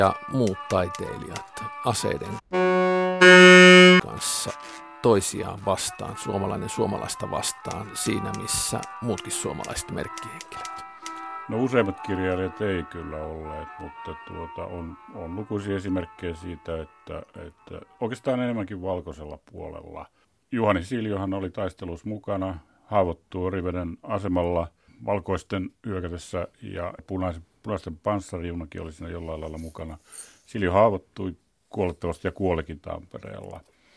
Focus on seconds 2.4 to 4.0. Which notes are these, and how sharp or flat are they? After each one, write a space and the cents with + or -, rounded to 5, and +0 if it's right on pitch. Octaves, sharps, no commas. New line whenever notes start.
F#3 -15
F#3 -30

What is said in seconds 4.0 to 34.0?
kanssa toisiaan vastaan, suomalainen suomalaista vastaan, siinä missä muutkin suomalaiset merkkihenkilöt? No useimmat kirjailijat ei kyllä olleet, mutta tuota, on, on lukuisia esimerkkejä siitä, että, että oikeastaan enemmänkin valkoisella puolella. Juhani Siljohan oli taistelussa mukana, haavoittuu Oriveden asemalla valkoisten hyökätessä ja punaisen, punaisten panssarijunakin oli siinä jollain lailla mukana. Siljo haavoittui kuolettavasti ja kuolikin Tampereella.